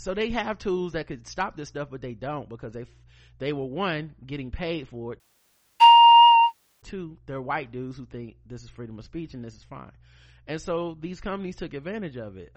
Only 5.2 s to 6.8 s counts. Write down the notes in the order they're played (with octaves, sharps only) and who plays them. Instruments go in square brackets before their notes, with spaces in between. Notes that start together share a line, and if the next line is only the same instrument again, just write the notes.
[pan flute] A#5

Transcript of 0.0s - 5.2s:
So they have tools that could stop this stuff but they don't because they they were one getting paid for it.